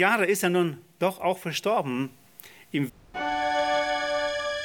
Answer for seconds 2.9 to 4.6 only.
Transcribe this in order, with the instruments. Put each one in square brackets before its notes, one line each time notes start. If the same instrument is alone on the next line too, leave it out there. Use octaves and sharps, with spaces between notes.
[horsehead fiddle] D4 F#5 [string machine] D5 G#6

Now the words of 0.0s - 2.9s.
Jahren ist er nun doch auch verstorben. Ihm